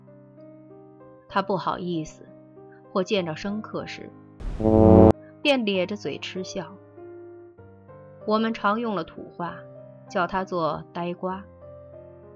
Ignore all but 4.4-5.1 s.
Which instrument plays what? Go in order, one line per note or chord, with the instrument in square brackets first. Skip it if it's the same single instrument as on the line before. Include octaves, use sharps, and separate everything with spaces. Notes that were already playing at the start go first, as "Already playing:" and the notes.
[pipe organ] F#2 [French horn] A2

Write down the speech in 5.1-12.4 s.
便咧着嘴嗤笑。我们常用了土话，叫他做呆瓜。